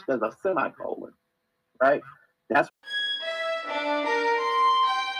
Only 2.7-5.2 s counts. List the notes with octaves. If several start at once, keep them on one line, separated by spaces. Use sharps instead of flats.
G#6
E5
D4
A#4
C6
G5